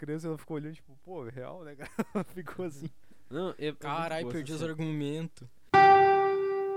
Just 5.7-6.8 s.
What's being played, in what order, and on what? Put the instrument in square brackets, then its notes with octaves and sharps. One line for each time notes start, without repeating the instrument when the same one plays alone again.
[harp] G4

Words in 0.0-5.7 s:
criança ela ficou olhando, tipo, pô, real, né, cara? Ela ficou assim. Não, é, é Caralho, muito boa perdi os argumentos.